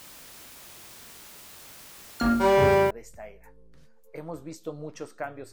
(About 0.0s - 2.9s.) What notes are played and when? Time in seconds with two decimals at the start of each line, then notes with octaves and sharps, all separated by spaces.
2.20 G1 A#3 F6
2.40 G3
2.57 F2 C#3